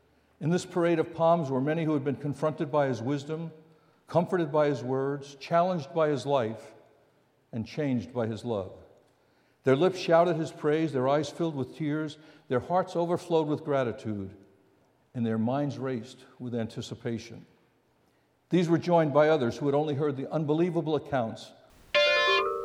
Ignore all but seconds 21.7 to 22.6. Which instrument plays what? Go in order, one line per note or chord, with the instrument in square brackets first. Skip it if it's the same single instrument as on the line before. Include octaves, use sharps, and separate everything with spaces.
[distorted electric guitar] F4 [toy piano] D5
[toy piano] C5
A#4
G4
A4
A#4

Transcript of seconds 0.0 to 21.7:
In this parade of palms were many who had been confronted by his wisdom, comforted by his words, challenged by his life, and changed by his love. Their lips shouted his praise, their eyes filled with tears, their hearts overflowed with gratitude, and their minds raced with anticipation. These were joined by others who had only heard the unbelievable accounts